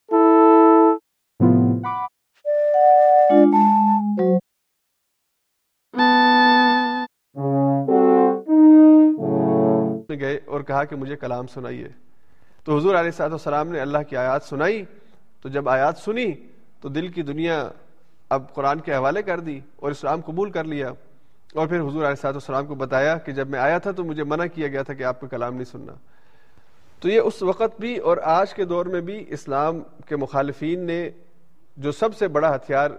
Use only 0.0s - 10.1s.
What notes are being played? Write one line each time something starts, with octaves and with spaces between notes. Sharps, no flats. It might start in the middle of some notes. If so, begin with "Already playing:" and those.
E4 A4
A2 C3 F3 B3 E4 F4
F#5 B5 D6
D5
F#5
G#3 D4 F4
G#3 A5
F#3 F#4 C5
B3 A5
C#3
G3 C4 F#4 A4
D#4
A2 C#3 F#3 A3